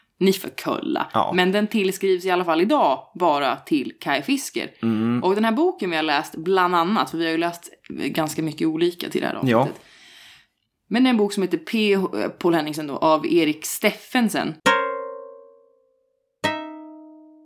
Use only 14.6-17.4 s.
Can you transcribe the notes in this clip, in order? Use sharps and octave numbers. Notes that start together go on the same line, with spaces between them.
A#4 C5 C#5
D#4 E5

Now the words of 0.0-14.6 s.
ni får kolla. Ja. Men den tillskrivs i alla fall idag bara till Kai Fisker. Mm. Och den här boken vi har läst, bland annat, för vi har ju läst ganska mycket olika till det här avsnittet. Ja. Men en bok som heter P. Paul Henningsen då, av Erik Steffensen.